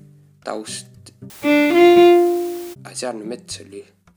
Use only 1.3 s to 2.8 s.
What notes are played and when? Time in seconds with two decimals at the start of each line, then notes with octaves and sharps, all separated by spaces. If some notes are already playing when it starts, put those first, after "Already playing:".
1.44 D4
1.74 F4